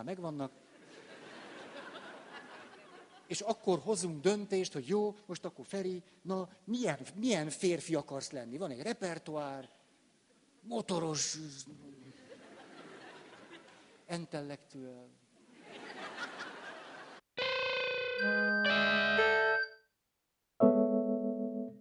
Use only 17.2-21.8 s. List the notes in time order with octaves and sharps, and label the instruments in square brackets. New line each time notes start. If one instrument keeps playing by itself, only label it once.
[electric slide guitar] B4 C5
[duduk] G#3 [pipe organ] G6
[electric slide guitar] D5 E5
[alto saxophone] A4
[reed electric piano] G#3 B3 A4 C#5 E5